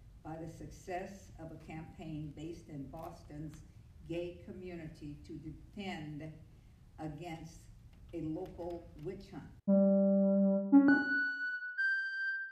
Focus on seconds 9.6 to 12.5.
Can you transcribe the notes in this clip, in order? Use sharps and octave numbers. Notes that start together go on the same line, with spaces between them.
G3
C#4
F#6
G6